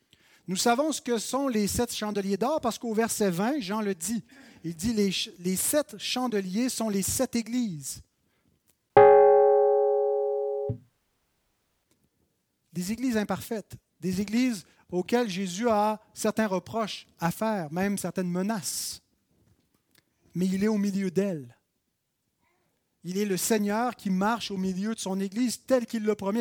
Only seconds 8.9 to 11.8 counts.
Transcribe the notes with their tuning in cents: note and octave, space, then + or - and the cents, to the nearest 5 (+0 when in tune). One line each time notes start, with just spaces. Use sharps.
G#4 +0 C#5 +5 G5 -10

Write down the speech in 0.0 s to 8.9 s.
Nous savons ce que sont les sept chandeliers d'or parce qu'au verset 20, Jean le dit. Il dit les, les sept chandeliers sont les sept églises.